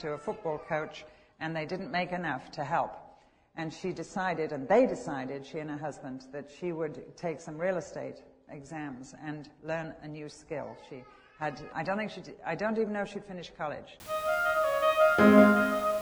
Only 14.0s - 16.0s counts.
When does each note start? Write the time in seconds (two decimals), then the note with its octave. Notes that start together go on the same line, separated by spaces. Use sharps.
14.09 D#5
14.27 F5
14.45 D#5
14.56 D#5
14.64 C#5
14.82 D#5
15.00 F5
15.18 G#3 C4 D#5
15.37 F5
15.55 D#5
15.73 D#5
15.85 D#5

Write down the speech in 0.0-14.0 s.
to a football coach and they didn't make enough to help. And she decided, and they decided, she and her husband, that she would take some real estate exams and learn a new skill. She had, I don't think she, did, I don't even know if she'd finished college.